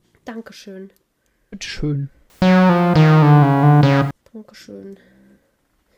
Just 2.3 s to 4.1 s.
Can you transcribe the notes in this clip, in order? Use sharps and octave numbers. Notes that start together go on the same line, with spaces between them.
F#3
F3
D#3
D3
C#3
D3
C#3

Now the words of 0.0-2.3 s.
Dankeschön. Bitteschön.